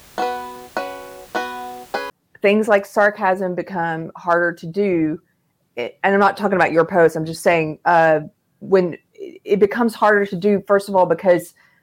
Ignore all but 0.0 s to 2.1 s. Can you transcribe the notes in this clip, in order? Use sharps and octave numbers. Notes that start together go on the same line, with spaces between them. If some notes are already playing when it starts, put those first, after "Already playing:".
B3 F#4 B4
C#4 F#4 B4
B3 F#4 B4
C#4 G#4 B4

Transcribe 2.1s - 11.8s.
Things like sarcasm become harder to do. And I'm not talking about your post. I'm just saying uh, when it becomes harder to do, first of all, because